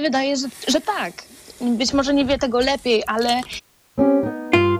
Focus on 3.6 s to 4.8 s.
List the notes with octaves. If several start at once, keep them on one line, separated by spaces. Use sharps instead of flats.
C4 C#4 G4
B3 D#4
G2 F4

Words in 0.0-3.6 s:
wydaje, że, że tak. Być może nie wie tego lepiej, ale